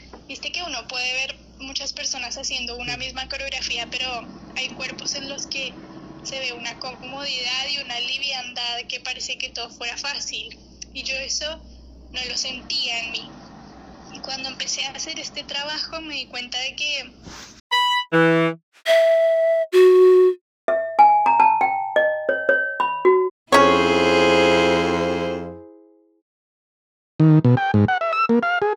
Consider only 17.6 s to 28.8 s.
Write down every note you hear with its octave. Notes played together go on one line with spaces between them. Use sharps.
B5
E3
E5
F#4
E5
G#5
A#5
A5
G5
D#5
C#5
C#5
B5
F#4
F2 C#4 E4 G#4 C5 C#5
D#3
B2
G5
G#2
F#5
E5
E6
A#3
F5
G#4